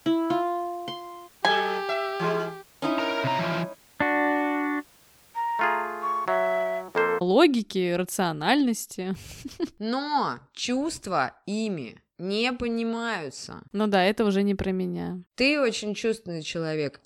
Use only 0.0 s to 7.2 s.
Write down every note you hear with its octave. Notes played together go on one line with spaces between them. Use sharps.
E4
F4
C6
F#3 G4 A4 G#5
E5
E3 G#3
C#4 D#4 E4
A#4 A#5
C3 A#5
E3 F3
D4 F#4
A#5
A3 F4 G#4
C#6
F#3 E5
F2 A#3 A4 C5